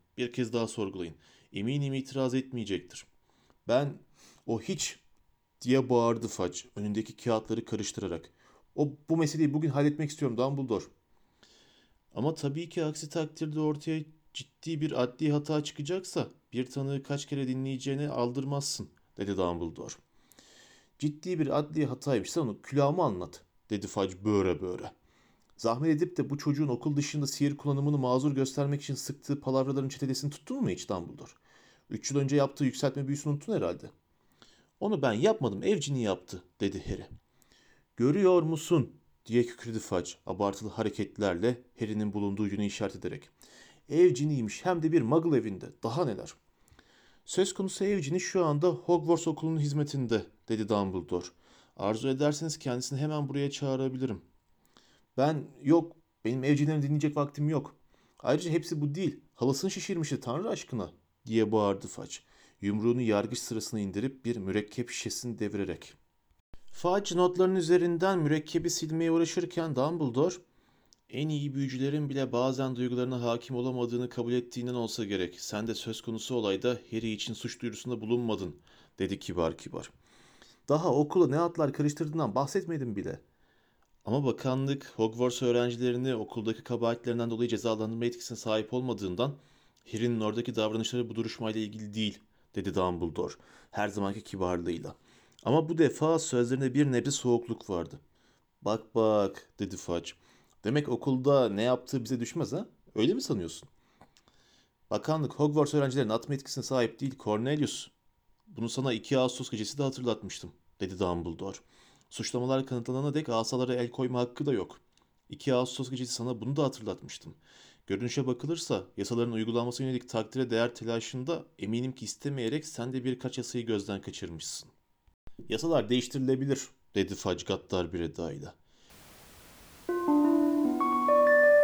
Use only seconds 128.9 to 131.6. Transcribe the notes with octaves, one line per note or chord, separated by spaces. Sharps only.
F4
D4
E4
B3
C#6
C#6
D5
A6
D5